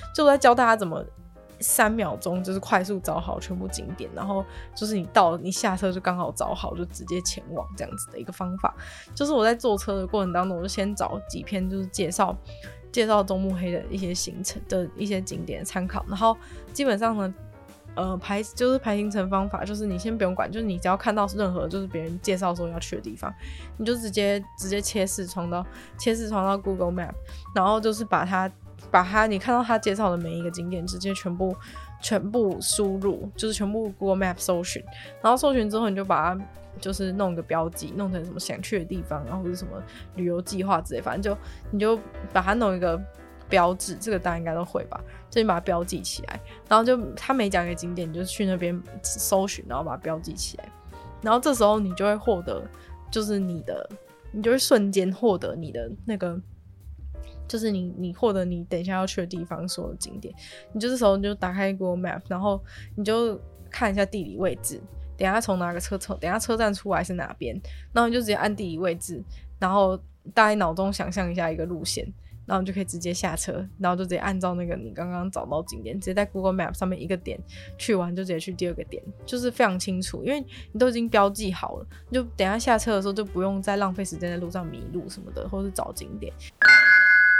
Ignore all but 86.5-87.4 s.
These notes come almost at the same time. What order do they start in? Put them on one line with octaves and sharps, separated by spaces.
G#6 F#6 C7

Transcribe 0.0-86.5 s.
就在教大家怎么三秒钟就是快速找好全部景点，然后就是你到你下车就刚好找好，就直接前往这样子的一个方法。就是我在坐车的过程当中，我就先找几篇就是介绍。介绍中目黑的一些行程的一些景点参考，然后基本上呢，呃排就是排行程方法，就是你先不用管，就是你只要看到任何就是别人介绍说要去的地方，你就直接直接切视窗到 切视窗到 Google Map，然后就是把它把它你看到他介绍的每一个景点直接全部 全部输入，就是全部 Google Map 搜寻，然后搜寻之后你就把它。就是弄个标记，弄成什么想去的地方，然后或者什么旅游计划之类，反正就你就把它弄一个标志，这个大家应该都会吧？就你把它标记起来，然后就他每讲一个景点，你就去那边搜寻，然后把它标记起来，然后这时候你就会获得，就是你的，你就会瞬间获得你的那个，就是你你获得你等一下要去的地方所有景点，你就是时候你就打开 Google Map，然后 你就看一下地理位置。等下从哪个车从，等下车站出来是哪边，然后你就直接按地理位置，然后大概脑中想象一下一个路线，然后就可以直接下车，然后就直接按照那个你刚刚找到景点，直接在 Google Map 上面一个点 去完，就直接去第二个点，就是非常清楚，因为你都已经标记好了，你就等下下车的时候就不用再浪费时间在路上迷路什么的，或是找景点，